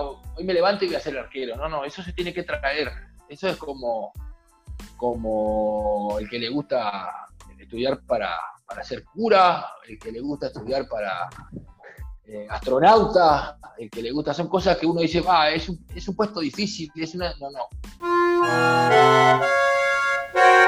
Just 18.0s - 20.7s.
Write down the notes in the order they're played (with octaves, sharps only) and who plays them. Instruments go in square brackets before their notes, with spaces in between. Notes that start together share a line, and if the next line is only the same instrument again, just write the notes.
[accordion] F4
B2 E3 G#5 F6
C3 A4 E5 F#5 C6
C#5 F5
F#4 A#4 C5 C#5 F#5 G5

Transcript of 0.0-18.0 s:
hoy me levanto y voy a ser arquero, no, no, eso se tiene que traer, eso es como, como el que le gusta estudiar para, para ser cura, el que le gusta estudiar para eh, astronauta, el que le gusta, son cosas que uno dice, ah, es un, es un puesto difícil, es una, no, no,